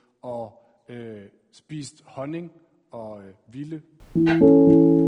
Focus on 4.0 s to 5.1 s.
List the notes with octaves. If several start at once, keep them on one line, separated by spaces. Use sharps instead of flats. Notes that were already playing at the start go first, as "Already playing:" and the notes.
E3
C#4 A4
E3